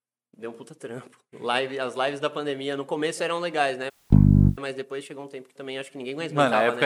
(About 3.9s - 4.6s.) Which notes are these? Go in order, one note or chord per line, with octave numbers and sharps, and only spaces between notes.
G1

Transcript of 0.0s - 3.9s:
Deu um puta trampo. Live, as lives da pandemia, no começo eram legais, né?